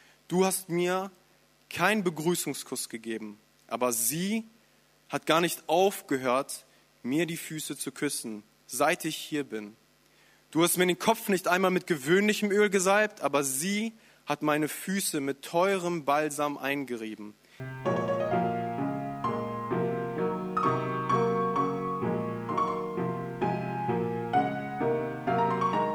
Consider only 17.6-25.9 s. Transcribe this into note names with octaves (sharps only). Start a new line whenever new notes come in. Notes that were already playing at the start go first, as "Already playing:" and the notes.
Already playing: C3
A#2 F3 G#3 C#5
C#5
C#5
D#5
A#2 F3 A#3 F5
C#3 G#3
A#2 G#3 C6
C3 F3 A#3
D#3 F#3 A#3
D#6
C3 D#3 F#3 C#6
C3 F#3 A#3 C#6
C#3 F#3 A#3 C#6
A#2 F3 G#3
D#3 F#3 A#3 C6
C#6
C6
C3 F3 A#3
C3 F3 G#3 G#5
A#2 F3 A#3
C#3 G#3 F#5
C3 D#3 A#3
C3 F#3 A#3 F5
A#5
C6
C#6
D#3 G#3 A#5